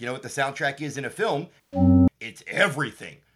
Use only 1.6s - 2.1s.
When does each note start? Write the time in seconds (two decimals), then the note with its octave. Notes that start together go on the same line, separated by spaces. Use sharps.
1.75 F#2 F#3 C4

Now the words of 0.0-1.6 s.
You know what the soundtrack is in a film?